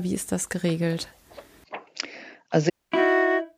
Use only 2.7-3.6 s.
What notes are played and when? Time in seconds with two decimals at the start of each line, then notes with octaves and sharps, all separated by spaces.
2.93 D#4 E4 F#4